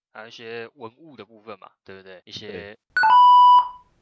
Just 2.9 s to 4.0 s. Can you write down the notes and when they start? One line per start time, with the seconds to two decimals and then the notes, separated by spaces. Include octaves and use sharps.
2.97 F#6
3.03 A5
3.10 B5